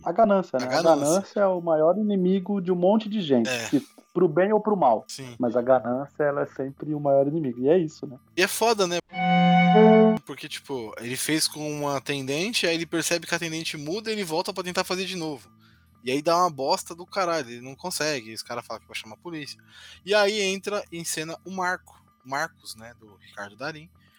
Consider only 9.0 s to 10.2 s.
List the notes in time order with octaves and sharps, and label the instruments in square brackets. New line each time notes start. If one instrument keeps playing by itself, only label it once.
[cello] F3 F#5
[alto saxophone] A3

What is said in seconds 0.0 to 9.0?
A ganância, né? A ganância. a ganância. é o maior inimigo de um monte de gente. É. Que, pro bem ou pro mal. Sim. Mas a ganância, ela é sempre o maior inimigo. E é isso, né? E é foda, né?